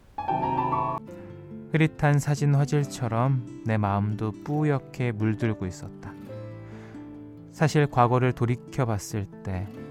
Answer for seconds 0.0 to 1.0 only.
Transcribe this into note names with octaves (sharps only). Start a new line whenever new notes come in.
G#5
C3 D#3 F#3 G5 A5
G#5 A#5
A5 B5
B5 C#6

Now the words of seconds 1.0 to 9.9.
흐릿한 사진 화질처럼 내 마음도 뿌옇게 물들고 있었다. 사실 과거를 돌이켜 봤을 때